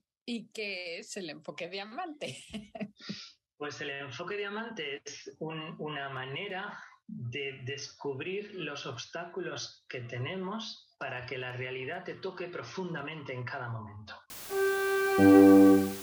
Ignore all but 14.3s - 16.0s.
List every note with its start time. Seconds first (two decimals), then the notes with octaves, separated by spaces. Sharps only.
14.53 G4
15.18 G2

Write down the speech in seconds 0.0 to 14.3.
¿Y qué es el enfoque diamante? pues el enfoque diamante es una manera de descubrir los obstáculos que tenemos para que la realidad te toque profundamente en cada momento.